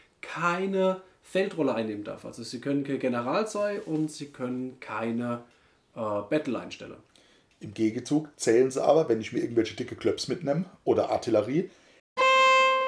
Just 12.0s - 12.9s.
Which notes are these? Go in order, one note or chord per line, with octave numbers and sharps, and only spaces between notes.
C5